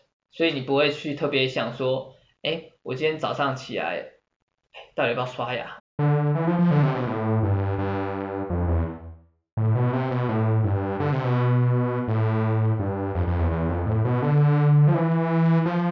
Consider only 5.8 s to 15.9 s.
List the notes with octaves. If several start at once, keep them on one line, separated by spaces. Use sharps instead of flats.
D3
E3
F3
F3
D3
C3
B2
A2
G2
G2
F2
E2
A2
B2
C3
B2
A2
G2
D3
C3
B2
A2
G2
F2
F2
E2
E2
F2
A2
B2
D3
F3
E3
F3